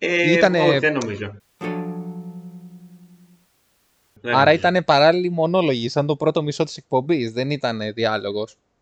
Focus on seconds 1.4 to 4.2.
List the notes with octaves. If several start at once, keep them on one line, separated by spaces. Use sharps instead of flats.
F3 F#3 D4 A4 C#5